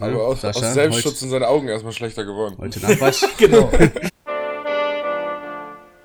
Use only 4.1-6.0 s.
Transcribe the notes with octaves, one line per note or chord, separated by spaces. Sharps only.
B2 A3 C4 D4
C3 G#3 B3 D4
G#2 F3 B3 D4
D3 F3 A3 D4